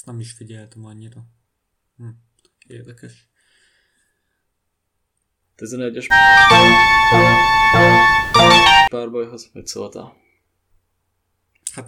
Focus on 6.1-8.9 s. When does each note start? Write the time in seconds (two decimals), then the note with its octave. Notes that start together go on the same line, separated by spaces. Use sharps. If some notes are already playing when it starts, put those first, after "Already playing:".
Already playing: G5 A#5
6.37 D6
6.50 A#2 F3 A5 C#6
7.12 A#2 F3
7.73 A#2 F3
8.34 A#2 F3 A#5 D6
8.50 A5 C#6
8.66 G5 A#5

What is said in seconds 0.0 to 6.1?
nem is figyeltem annyira. Hm. Érdekes. 11-es